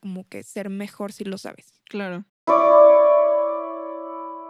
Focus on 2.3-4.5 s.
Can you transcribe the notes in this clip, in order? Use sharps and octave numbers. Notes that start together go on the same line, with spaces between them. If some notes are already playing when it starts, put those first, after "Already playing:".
E4 C#5 D5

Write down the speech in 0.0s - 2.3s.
como que ser mejor si lo sabes. Claro.